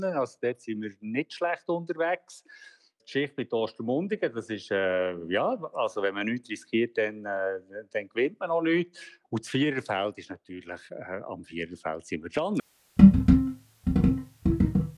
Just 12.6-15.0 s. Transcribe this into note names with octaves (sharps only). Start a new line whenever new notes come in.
G3
C4
C4
C4
B3
C4
E4
D#4
E3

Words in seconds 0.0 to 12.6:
Also dort sind wir nicht schlecht unterwegs. Die Geschichte mit Ostermundigen, das ist, äh, ja, also wenn man nichts riskiert, dann, äh, dann gewinnt man auch nichts. Und das Viererfeld ist natürlich, äh, am Viererfeld sind wir dran.